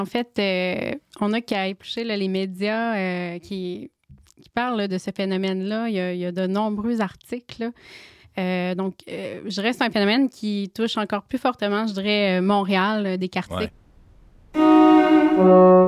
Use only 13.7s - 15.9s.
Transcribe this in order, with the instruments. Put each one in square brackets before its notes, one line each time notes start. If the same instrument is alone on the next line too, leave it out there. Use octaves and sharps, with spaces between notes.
[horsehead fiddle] D#4 F#4
[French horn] F#3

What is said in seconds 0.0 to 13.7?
En fait, euh, on a qu'à éplucher les médias qui, parlent de ce phénomène-là. Il y, a, de nombreux articles. Euh, donc, euh, je dirais que c'est un phénomène qui touche encore plus fortement, je dirais, euh, Montréal, des quartiers Ouais.